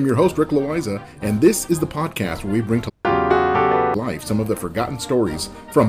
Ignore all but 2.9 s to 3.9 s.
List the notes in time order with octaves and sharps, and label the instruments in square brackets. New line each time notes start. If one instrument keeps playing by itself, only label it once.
[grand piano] E2 C#3 F#3 F4 G4
F#4 G#4
E2 C#3 F#3 G4 A4
A4 B4